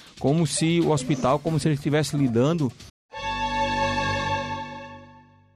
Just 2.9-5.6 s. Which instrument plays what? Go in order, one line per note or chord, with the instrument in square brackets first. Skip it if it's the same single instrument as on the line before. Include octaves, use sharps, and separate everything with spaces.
[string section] G1 C#5 A5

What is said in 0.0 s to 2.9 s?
Como se o hospital, como se ele estivesse lidando